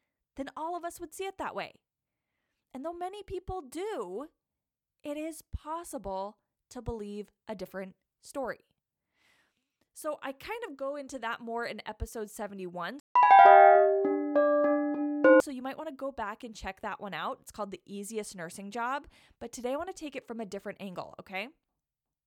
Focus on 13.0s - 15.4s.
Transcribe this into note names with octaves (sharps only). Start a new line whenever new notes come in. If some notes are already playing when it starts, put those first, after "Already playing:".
B5
G#5
G5
F5
G4 D#5
G4
D4
D4 D5
D4
D4
D#4 C5